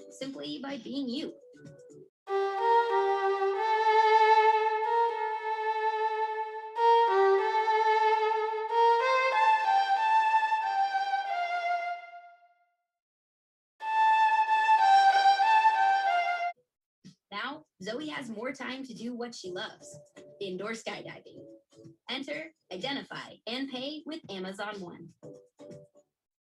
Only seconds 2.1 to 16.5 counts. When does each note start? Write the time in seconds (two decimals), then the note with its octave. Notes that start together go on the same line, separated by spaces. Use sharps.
2.29 G4
2.61 A#4
2.93 G4
3.57 A4
4.86 A#4
5.18 A4
6.78 A#4
7.11 G4
7.42 A4
8.71 A#4
9.03 C5
9.35 A5
9.67 G5
9.99 A5
10.64 G5
11.28 F5
13.85 A5
14.49 A5
14.81 G5
15.13 G5
15.45 A5
15.77 G5
16.09 F5